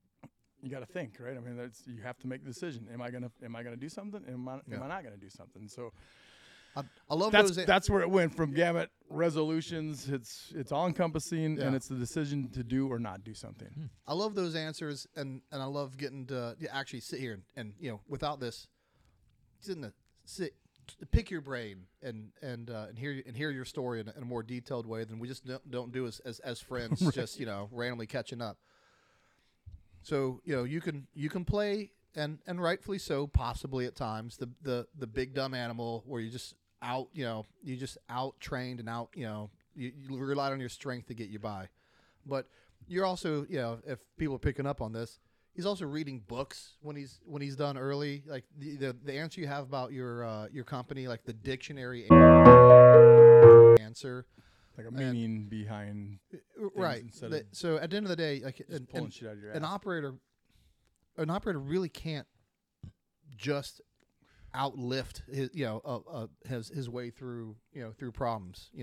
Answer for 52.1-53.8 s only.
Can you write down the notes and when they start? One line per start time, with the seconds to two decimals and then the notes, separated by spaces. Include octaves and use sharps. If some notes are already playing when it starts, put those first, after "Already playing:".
Already playing: E2 E3 C#5 C#6
52.21 D#5
52.45 B2 B3 C#6
52.70 D#5
52.94 A#4
53.18 A#4
53.42 A#2 A#3 A#4